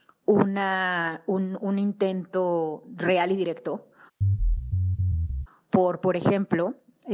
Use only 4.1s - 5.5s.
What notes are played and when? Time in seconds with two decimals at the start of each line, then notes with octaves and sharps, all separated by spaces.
4.21 G2
4.39 E1
4.57 B1
4.72 F#2
4.98 F#2
5.12 E2
5.29 C2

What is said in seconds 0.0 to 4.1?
un, un, intento real y directo